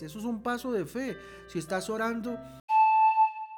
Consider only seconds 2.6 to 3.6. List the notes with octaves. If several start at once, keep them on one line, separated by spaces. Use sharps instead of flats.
A5